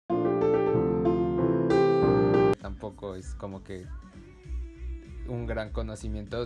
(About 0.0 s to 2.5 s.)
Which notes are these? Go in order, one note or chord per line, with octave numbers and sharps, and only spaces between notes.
A#2 F3 A3 D4 F4
G4
A4
G4
A4
D2 C3 F3
F4
C3 E3 A3 C4
G4
C2 A#2 F3 A#3 D4
G4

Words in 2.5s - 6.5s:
tampoco es como que un gran conocimiento